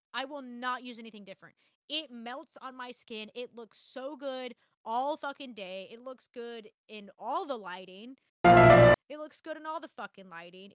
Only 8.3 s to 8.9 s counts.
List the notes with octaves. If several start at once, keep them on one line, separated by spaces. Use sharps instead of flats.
B1 A#2 F3 F5
E5
D5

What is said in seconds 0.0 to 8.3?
I will not use anything different. It melts on my skin. It looks so good all fucking day. It looks good in all the lighting.